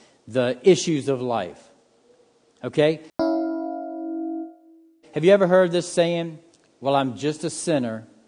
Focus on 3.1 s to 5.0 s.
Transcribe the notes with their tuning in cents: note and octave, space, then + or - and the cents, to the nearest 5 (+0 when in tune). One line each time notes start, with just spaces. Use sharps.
C#4 +15 E4 -15 F5 +10